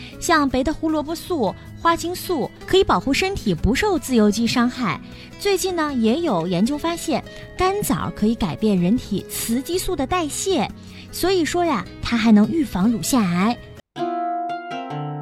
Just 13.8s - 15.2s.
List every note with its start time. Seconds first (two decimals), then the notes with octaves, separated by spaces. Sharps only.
13.96 B3 E4 F4
14.49 F5
14.71 C4 A#4 E5
14.90 D3